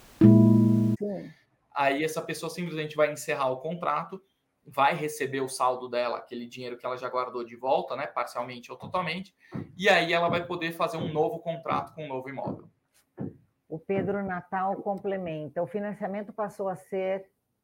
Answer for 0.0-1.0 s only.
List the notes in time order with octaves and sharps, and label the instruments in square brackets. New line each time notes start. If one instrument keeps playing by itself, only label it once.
[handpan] A#2 G#3 E4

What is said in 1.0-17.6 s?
Sim. Aí essa pessoa simplesmente vai encerrar o contrato, vai receber o saldo dela, aquele dinheiro que ela já guardou de volta, né, parcialmente ou totalmente, e aí ela vai poder fazer um novo contrato com um novo imóvel. O Pedro Natal complementa: o financiamento passou a ser